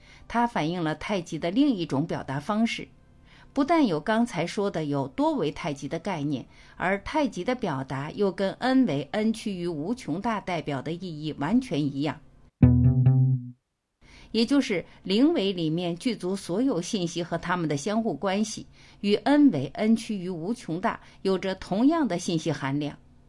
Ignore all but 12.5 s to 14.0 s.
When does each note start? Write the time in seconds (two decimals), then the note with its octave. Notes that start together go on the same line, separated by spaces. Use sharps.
12.63 E2 B2 B3
12.84 C3
13.06 C3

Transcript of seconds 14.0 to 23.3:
也就是零维里面具足所有信息和它们的相互关系，与 n 为 n 趋于无穷大有着同样的信息含量。